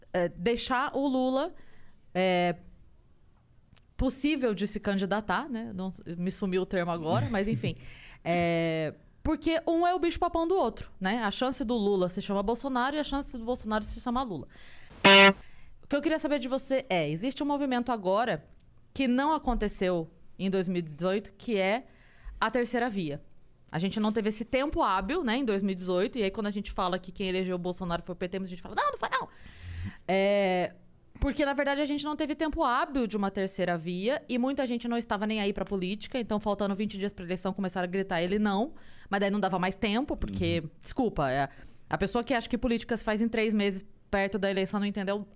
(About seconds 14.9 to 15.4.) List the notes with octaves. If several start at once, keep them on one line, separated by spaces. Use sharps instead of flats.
G3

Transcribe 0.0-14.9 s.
é, deixar o Lula é, possível de se candidatar, né? Não, me sumiu o termo agora, mas enfim. Porque um é o bicho papão do outro, né? A chance do Lula se chama Bolsonaro e a chance do Bolsonaro se chama Lula.